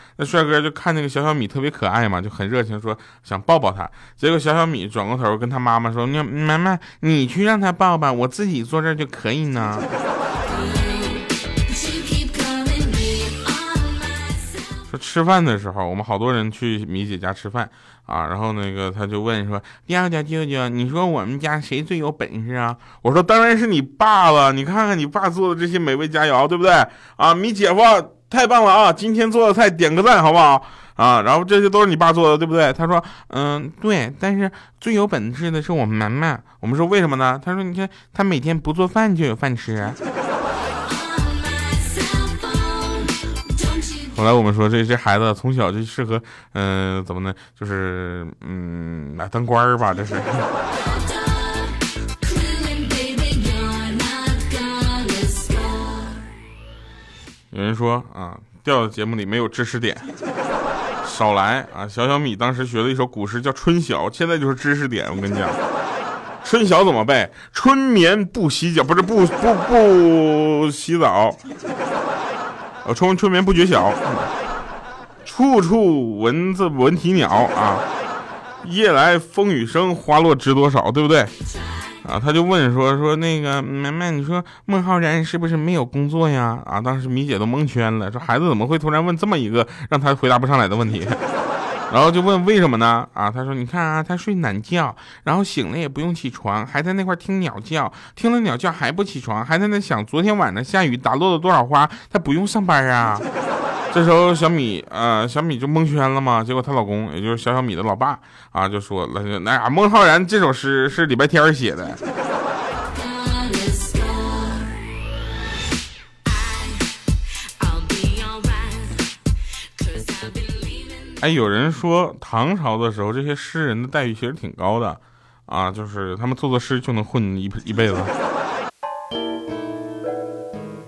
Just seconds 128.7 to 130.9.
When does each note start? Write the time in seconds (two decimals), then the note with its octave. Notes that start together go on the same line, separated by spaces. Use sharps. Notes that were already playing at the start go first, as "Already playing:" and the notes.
128.83 C#5 D5 G#5 A5 C6
129.11 A#3 E4 G4 A#4 D5 A5 G7
129.48 A#2 A3 D#4 E4
130.04 B4 D5 F#5
130.53 A2 D#3 G#3